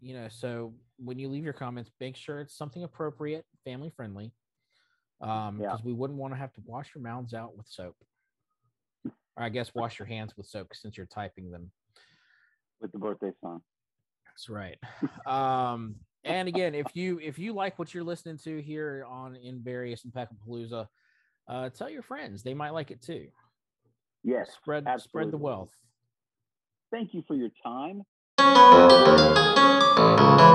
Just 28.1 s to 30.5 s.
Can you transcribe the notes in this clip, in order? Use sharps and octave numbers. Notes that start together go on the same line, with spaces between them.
C#4
B3
F2
G4
D#2
F5
G#4
C#4
D6
A1
C#2
E3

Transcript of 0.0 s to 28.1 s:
You know, so when you leave your comments, make sure it's something appropriate, family friendly, um, Yeah. because we wouldn't want to have to wash your mouths out with soap. Or I guess wash your hands with soap since you're typing them. With the birthday song. That's right. Um, and again, if you if you like what you're listening to here on in various Palooza, uh, tell your friends; they might like it too. Yes, spread absolutely. spread the wealth. Thank you for your time.